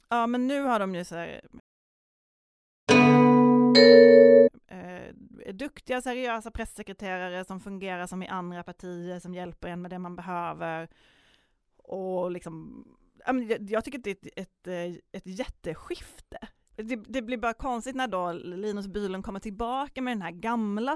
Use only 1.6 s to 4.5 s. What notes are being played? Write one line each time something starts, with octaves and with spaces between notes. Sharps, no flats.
D3 B3
A4 A#4 C#5